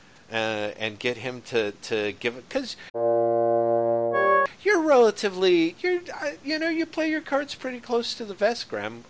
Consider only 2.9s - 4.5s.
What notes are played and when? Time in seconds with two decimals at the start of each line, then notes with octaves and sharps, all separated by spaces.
2.95 A#2
4.13 G3 C#5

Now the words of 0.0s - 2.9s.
Uh, and get him to, to give it because